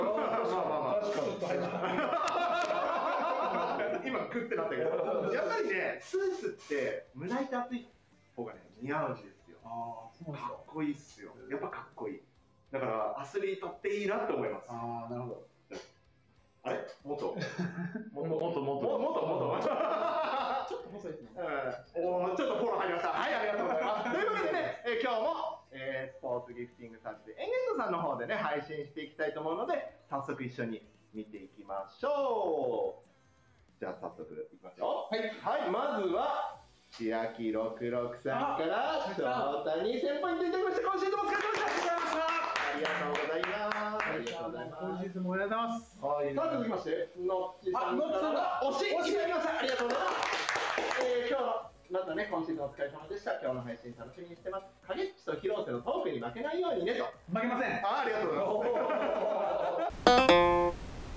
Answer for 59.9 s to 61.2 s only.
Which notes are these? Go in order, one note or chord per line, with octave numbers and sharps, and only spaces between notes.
B3
C4
F3